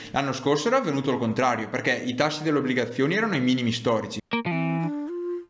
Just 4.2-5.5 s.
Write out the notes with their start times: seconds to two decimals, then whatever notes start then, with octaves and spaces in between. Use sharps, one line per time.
4.33 A#3
4.46 F3
4.51 E3 C4
4.80 E4
4.84 D4
5.08 F4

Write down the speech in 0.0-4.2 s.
L'anno scorso era avvenuto il contrario, perché i tassi delle obbligazioni erano ai minimi storici,